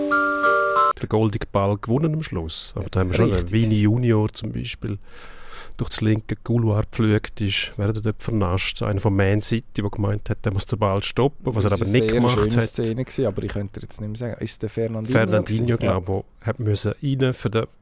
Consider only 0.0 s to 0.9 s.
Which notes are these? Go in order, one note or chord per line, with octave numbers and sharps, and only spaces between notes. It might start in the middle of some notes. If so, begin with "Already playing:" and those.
Already playing: D4 G4 D5
D6 F6
G4 A#4 D5 D6 F6
C6 E6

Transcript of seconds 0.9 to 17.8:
Der goldige Ball gewonnen am Schluss. Aber da haben wir schon Richtig. Vini Junior zum Beispiel durch das linke Couloir gepflügt ist, während er dort vernascht. Einer von Man City, der gemeint hat, der muss den Ball stoppen, was er Das aber ist nicht eine sehr gemacht schöne hat. Szene gewesen, aber ich könnte jetzt nicht mehr sagen. Ist der Fernandinho? Fernandinho? Ja. glaube ich, hat müssen rein für den,